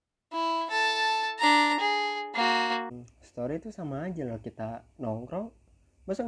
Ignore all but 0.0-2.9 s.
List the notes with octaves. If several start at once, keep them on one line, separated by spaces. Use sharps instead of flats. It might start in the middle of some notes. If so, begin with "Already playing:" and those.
E4
A4 A5
D4 A#5
G#4
A#3 F#4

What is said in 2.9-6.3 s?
story itu sama aja loh kita nongkrong. Masa